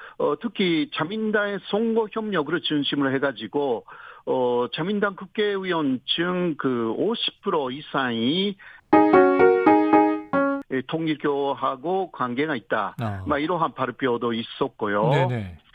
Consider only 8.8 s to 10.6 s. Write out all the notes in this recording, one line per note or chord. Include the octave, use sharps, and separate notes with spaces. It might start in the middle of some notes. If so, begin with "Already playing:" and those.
D#4 G#4
C#4 F#4
F#4 A#4
D#4 G#4
D#4 G#4
C#4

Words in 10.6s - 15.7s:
통일교하고 관계가 있다. 아. 막 이러한 발표도 있었고요. 네네.